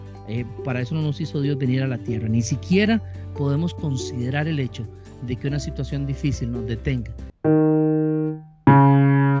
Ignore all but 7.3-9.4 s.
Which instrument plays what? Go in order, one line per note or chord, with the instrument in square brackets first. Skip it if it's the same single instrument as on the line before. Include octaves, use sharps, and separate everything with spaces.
[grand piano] D#3
C#3